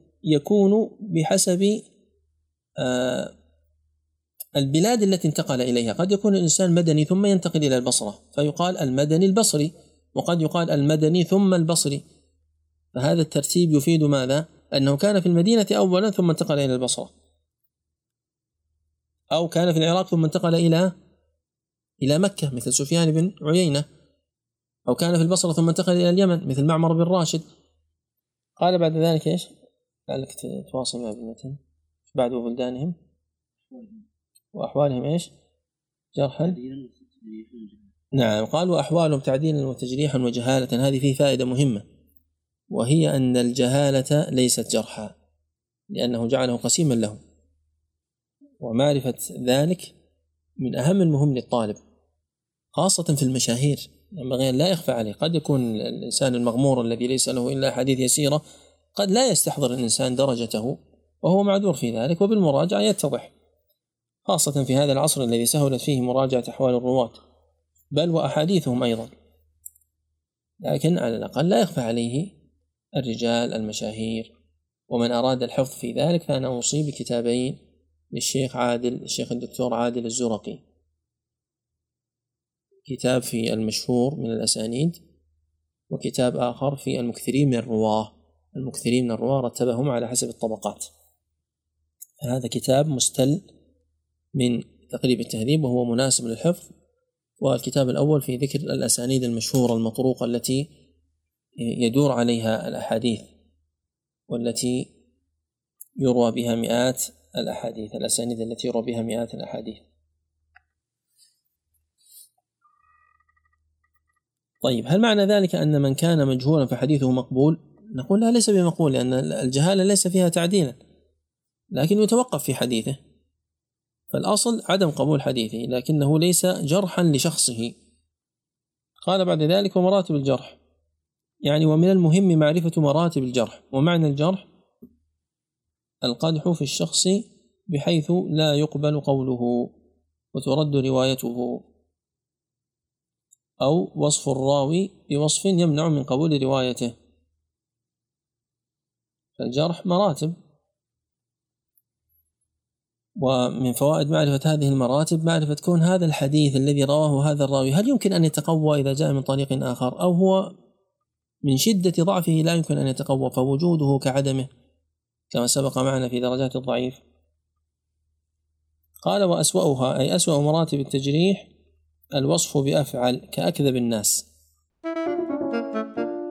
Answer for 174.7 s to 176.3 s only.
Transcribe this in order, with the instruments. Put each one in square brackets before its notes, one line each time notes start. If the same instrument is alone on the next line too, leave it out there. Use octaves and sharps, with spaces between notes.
[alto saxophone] E4
E4
[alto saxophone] D4 [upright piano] F4
[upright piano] E4
[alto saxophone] C#4 [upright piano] D4
[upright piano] C#4 E4
[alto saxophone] A#3
A3
[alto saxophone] A#3 [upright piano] D4 F4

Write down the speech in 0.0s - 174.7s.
يكون بحسب آه البلاد التي انتقل إليها. قد يكون الإنسان مدني ثم ينتقل إلى البصرة فيقال المدني البصري وقد يقال المدني ثم البصري. فهذا الترتيب يفيد ماذا؟ أنه كان في المدينة أولا ثم انتقل إلى البصرة. أو كان في العراق ثم انتقل إلى إلى مكة مثل سفيان بن عيينة. أو كان في البصرة ثم انتقل إلى اليمن مثل معمر بن راشد. قال بعد ذلك إيش؟ لعلك تواصل مع ابن بعد بلدانهم وأحوالهم إيش؟ جرحا. نعم قال وأحوالهم تعديلا وتجريحا وجهالة. هذه فيه فائدة مهمة. وهي أن الجهالة ليست جرحا لأنه جعله قسيما له ومعرفة ذلك من أهم المهم للطالب خاصة في المشاهير. ينبغي أن لا يخفى عليه. قد يكون الإنسان المغمور الذي ليس له إلا حديث يسيرة قد لا يستحضر الإنسان درجته وهو معذور في ذلك وبالمراجعة يتضح خاصة في هذا العصر الذي سهلت فيه مراجعة أحوال الرواة بل وأحاديثهم أيضا. لكن على الأقل لا يخفى عليه الرجال المشاهير ومن أراد الحفظ في ذلك فأنا أوصي بكتابين للشيخ عادل الشيخ الدكتور عادل الزرقي. كتاب في المشهور من الأسانيد وكتاب آخر في المكثرين من الرواة. المكثرين من الرواة رتبهم على حسب الطبقات. هذا كتاب مستل من تقريب التهذيب وهو مناسب للحفظ. والكتاب الأول في ذكر الأسانيد المشهورة المطروقة التي يدور عليها الأحاديث والتي يروى بها مئات الأحاديث الأسانيد التي يروى بها مئات الأحاديث. طيب هل معنى ذلك أن من كان مجهولا فحديثه مقبول؟ نقول لا ليس بمقبول لأن الجهالة ليس فيها تعديلا لكن يتوقف في حديثه. فالأصل عدم قبول حديثه لكنه ليس جرحا لشخصه. قال بعد ذلك ومراتب الجرح. يعني ومن المهم معرفة مراتب الجرح. ومعنى الجرح؟ القدح في الشخص بحيث لا يقبل قوله وترد روايته. أو وصف الراوي بوصف يمنع من قبول روايته. فالجرح مراتب. ومن فوائد معرفة هذه المراتب معرفة كون هذا الحديث الذي رواه هذا الراوي هل يمكن أن يتقوى إذا جاء من طريق آخر؟ أو هو من شدة ضعفه لا يمكن أن يتقوى فوجوده كعدمه كما سبق معنا في درجات الضعيف. قال وأسوأها أي أسوأ مراتب التجريح الوصف بأفعل كأكذب الناس.